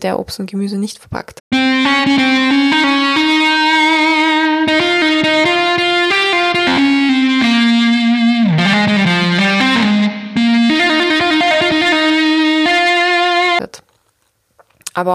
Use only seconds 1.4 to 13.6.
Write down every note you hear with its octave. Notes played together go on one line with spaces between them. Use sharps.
C4
C#4
C#4
C4
C#4
D#4
C#4
D#4
D#4
F4
D#4
D#4
F4
F4
G4
F4
F4
C4
C#4
C4
A#3
D#3
F3
G3
G#3
G#3
G3
F3
G3
C4
A#3
G#3
A#3
D#4
F4
D#4
F4
D#4
F4
D#4
F4
D#4
F4
D#4
F4
D#4
F4